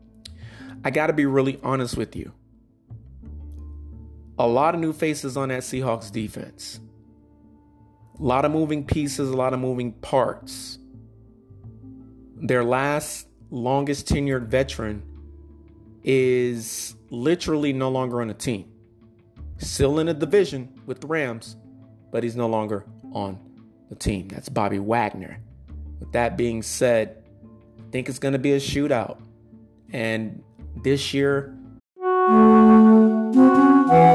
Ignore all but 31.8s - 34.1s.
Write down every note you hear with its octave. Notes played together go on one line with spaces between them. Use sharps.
F#4
A3
C4 F#4
C#4
E3 F#5